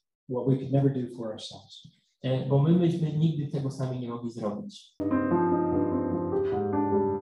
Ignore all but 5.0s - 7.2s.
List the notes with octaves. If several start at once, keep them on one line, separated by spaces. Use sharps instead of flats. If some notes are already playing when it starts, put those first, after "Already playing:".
Already playing: G2 D#4
C4
F3
D#4
G2
C4
F3
G4
G#2
D4
G3